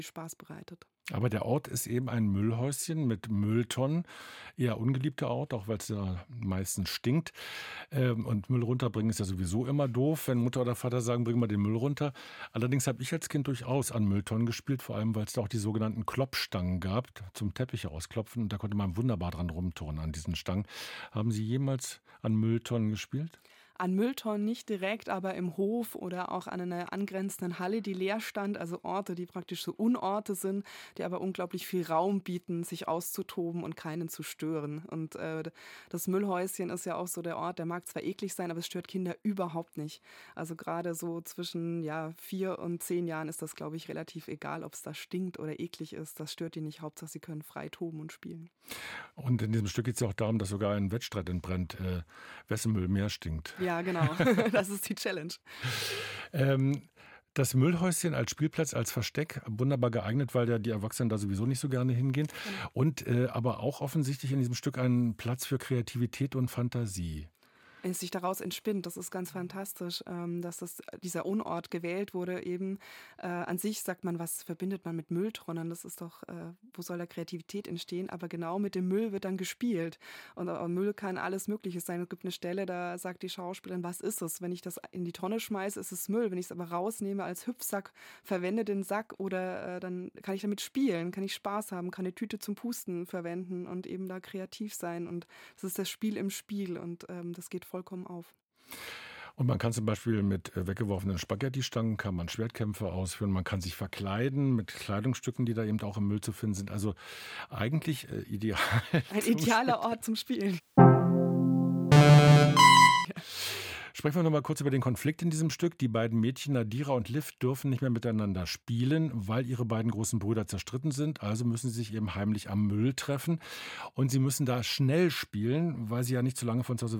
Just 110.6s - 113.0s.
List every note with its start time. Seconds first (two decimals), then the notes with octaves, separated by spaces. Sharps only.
110.77 C3 F3 C4
111.92 D3
112.57 B5 C6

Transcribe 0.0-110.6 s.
Spaß bereitet. Aber der Ort ist eben ein Müllhäuschen mit Mülltonnen. Eher ungeliebter Ort, auch weil es ja meistens stinkt. Ähm, und Müll runterbringen ist ja sowieso immer doof, wenn Mutter oder Vater sagen, bring mal den Müll runter. Allerdings habe ich als Kind durchaus an Mülltonnen gespielt, vor allem weil es da auch die sogenannten Klopfstangen gab zum Teppiche ausklopfen. Und da konnte man wunderbar dran rumturnen an diesen Stangen. Haben Sie jemals an Mülltonnen gespielt? An Mülltonnen nicht direkt, aber im Hof oder auch an einer angrenzenden Halle, die leer stand, also Orte, die praktisch so Unorte sind, die aber unglaublich viel Raum bieten, sich auszutoben und keinen zu stören. Und äh, das Müllhäuschen ist ja auch so der Ort, der mag zwar eklig sein, aber es stört Kinder überhaupt nicht. Also gerade so zwischen ja, vier und zehn Jahren ist das, glaube ich, relativ egal, ob es da stinkt oder eklig ist. Das stört die nicht. Hauptsache, sie können frei toben und spielen. Und in diesem Stück geht es ja auch darum, dass sogar ein Wettstreit entbrennt, äh, wessen Müll mehr stinkt. Ja, ja, genau. Das ist die Challenge. ähm, das Müllhäuschen als Spielplatz, als Versteck, wunderbar geeignet, weil ja die Erwachsenen da sowieso nicht so gerne hingehen. Genau. Und äh, aber auch offensichtlich in diesem Stück ein Platz für Kreativität und Fantasie sich daraus entspinnt. Das ist ganz fantastisch, ähm, dass das, dieser Unort gewählt wurde. Eben äh, an sich sagt man, was verbindet man mit Mülltonnen? Das ist doch, äh, wo soll da Kreativität entstehen? Aber genau mit dem Müll wird dann gespielt. Und äh, Müll kann alles Mögliche sein. Es gibt eine Stelle, da sagt die Schauspielerin, was ist es? Wenn ich das in die Tonne schmeiße, ist es Müll. Wenn ich es aber rausnehme als Hüpfsack, verwende den Sack oder äh, dann kann ich damit spielen, kann ich Spaß haben, kann eine Tüte zum Pusten verwenden und eben da kreativ sein. Und das ist das Spiel im Spiel und ähm, das geht vollkommen auf. Und man kann zum Beispiel mit äh, weggeworfenen Spaghetti-Stangen kann man Schwertkämpfe ausführen. Man kann sich verkleiden mit Kleidungsstücken, die da eben auch im Müll zu finden sind. Also eigentlich äh, ideal. Ein idealer Ort zum Spielen.